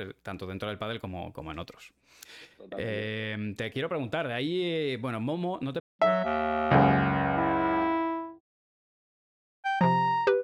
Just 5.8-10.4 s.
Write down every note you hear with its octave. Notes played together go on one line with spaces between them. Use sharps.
F#3 E5
D#2
C#2 F#2
E4
G5
C3 F3 A#5
G4 B4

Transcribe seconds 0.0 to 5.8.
eh, tanto dentro del pádel como, como en otros. Eh, te quiero preguntar, de ahí, bueno, Momo, no te